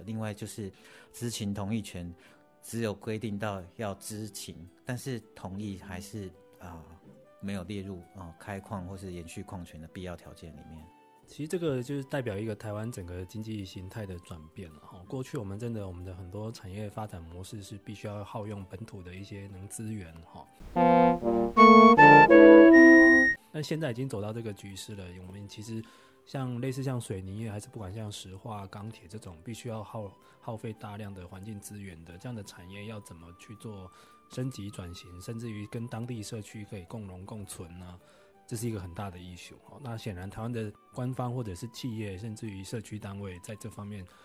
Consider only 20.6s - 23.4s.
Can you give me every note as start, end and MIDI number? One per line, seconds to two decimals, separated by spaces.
20.75 21.11 53
20.75 21.11 59
21.22 21.44 46
21.22 21.44 55
21.57 21.87 57
21.57 21.97 58
21.57 21.92 85
21.97 22.19 50
21.97 22.23 53
21.97 22.23 56
21.97 22.23 70
21.97 22.25 81
22.30 22.62 57
22.30 22.62 62
22.30 23.27 64
22.30 22.62 71
22.30 22.71 73
22.73 23.22 60
22.73 23.30 94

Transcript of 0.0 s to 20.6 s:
另外就是知情同意权，只有规定到要知情，但是同意还是啊没有列入啊开矿或是延续矿权的必要条件里面。其实这个就是代表一个台湾整个经济形态的转变了哈。过去我们真的我们的很多产业发展模式是必须要耗用本土的一些能资源哈，